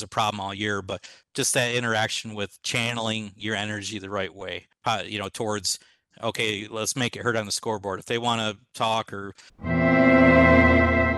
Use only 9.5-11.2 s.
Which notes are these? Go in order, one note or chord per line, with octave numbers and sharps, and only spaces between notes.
E2 A#2 C4 C5 E5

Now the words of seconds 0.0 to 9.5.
a problem all year but just that interaction with channeling your energy the right way uh, you know towards okay let's make it hurt on the scoreboard if they want to talk or